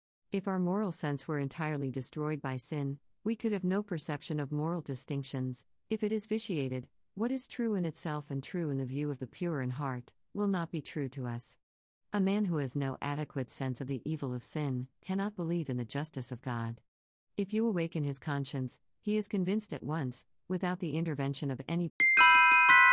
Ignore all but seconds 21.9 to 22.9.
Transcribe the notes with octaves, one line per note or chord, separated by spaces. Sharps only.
C7
B5 E6 G6 D#7
D#7
D#7
C6 F#6 B6